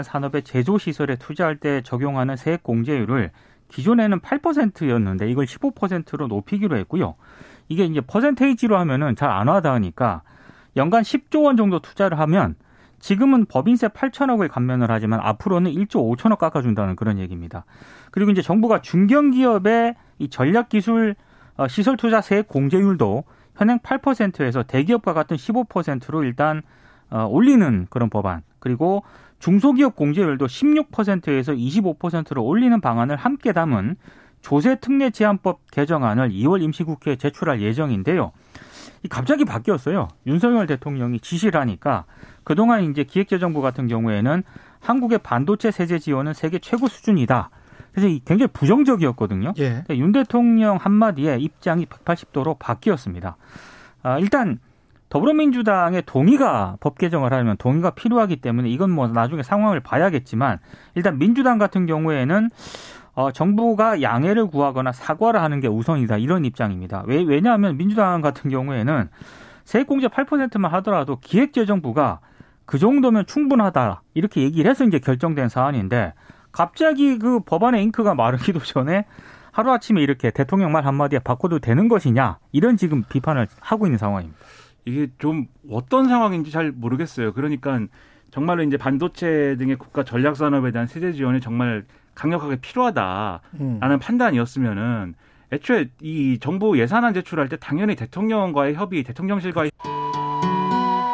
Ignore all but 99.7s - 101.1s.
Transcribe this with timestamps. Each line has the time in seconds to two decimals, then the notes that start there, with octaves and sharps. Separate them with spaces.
99.84 D3 B5
100.13 D3
100.42 F#3
100.71 B3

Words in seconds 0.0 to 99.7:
산업의 제조 시설에 투자할 때 적용하는 세액 공제율을 기존에는 8%였는데 이걸 15%로 높이기로 했고요. 이게 이제 퍼센테이지로 하면은 잘안 와닿으니까 연간 10조 원 정도 투자를 하면 지금은 법인세 8천억을 감면을 하지만 앞으로는 1조 5천억 깎아준다는 그런 얘기입니다. 그리고 이제 정부가 중견기업의 이 전략기술 어, 시설 투자 세액 공제율도 현행 8%에서 대기업과 같은 15%로 일단 어, 올리는 그런 법안 그리고 중소기업 공제율도 16%에서 25%로 올리는 방안을 함께 담은 조세 특례 제한법 개정안을 2월 임시국회에 제출할 예정인데요. 이 갑자기 바뀌었어요. 윤석열 대통령이 지시를 하니까 그동안 이제 기획재정부 같은 경우에는 한국의 반도체 세제 지원은 세계 최고 수준이다. 그래서 이 굉장히 부정적이었거든요. 예. 근데 윤 대통령 한마디에 입장이 180도로 바뀌었습니다. 아, 일단 더불어민주당의 동의가 법 개정을 하려면 동의가 필요하기 때문에 이건 뭐 나중에 상황을 봐야겠지만 일단 민주당 같은 경우에는 어, 정부가 양해를 구하거나 사과를 하는 게 우선이다 이런 입장입니다. 왜 왜냐하면 민주당 같은 경우에는 세액공제 8%만 하더라도 기획재정부가 그 정도면 충분하다 이렇게 얘기를 해서 이제 결정된 사안인데 갑자기 그 법안의 잉크가 마르기도 전에 하루아침에 이렇게 대통령 말 한마디에 바꿔도 되는 것이냐 이런 지금 비판을 하고 있는 상황입니다. 이게 좀 어떤 상황인지 잘 모르겠어요. 그러니까 정말로 이제 반도체 등의 국가 전략 산업에 대한 세제 지원이 정말 강력하게 필요하다라는 음. 판단이었으면은 애초에 이 정부 예산안 제출할 때 당연히 대통령과의 협의, 대통령실과의